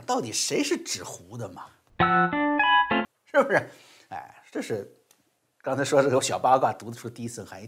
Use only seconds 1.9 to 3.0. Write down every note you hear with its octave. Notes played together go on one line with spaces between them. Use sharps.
F3 F#5 E6 F#6
D4
G#5 B5
A3 C4 C#4 F4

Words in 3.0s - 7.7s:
是不是？哎，这是刚才说这个小八卦读得出第一层含义。